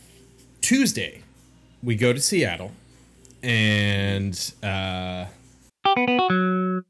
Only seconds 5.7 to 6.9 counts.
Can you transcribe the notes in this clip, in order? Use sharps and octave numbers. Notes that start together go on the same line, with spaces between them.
G4
B3
B3
F#4
F#3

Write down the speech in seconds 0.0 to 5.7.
Tuesday. We go to Seattle, and uh,